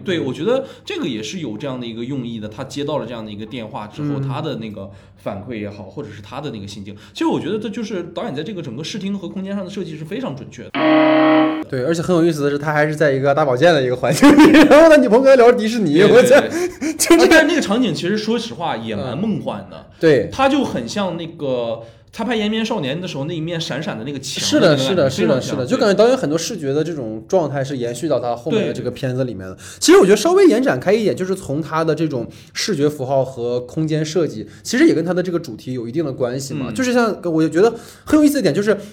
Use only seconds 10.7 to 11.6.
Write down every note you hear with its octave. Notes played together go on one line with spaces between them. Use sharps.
C#3 D#4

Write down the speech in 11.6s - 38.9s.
对，而且很有意思的是，他还是在一个大保健的一个环境里，然后他女朋友跟他聊迪士尼，对对我操，就这个，啊但是那个场景其实说实话也蛮梦幻的，对，他就很像那个他拍《延绵少年》的时候那一面闪闪的那个墙是的，是的，是的，是的，就感觉导演很多视觉的这种状态是延续到他后面的这个片子里面的。其实我觉得稍微延展开一点，就是从他的这种视觉符号和空间设计，其实也跟他的这个主题有一定的关系嘛。嗯就是像我觉得很有意思的点，就是